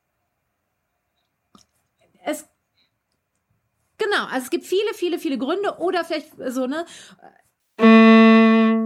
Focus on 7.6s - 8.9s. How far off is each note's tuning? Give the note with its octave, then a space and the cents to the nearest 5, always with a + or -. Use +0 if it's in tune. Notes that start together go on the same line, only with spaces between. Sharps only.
A3 +30